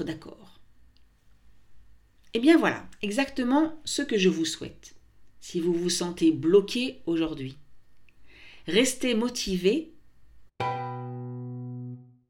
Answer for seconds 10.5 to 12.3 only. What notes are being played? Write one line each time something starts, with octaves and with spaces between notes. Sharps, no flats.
B2 B4 G5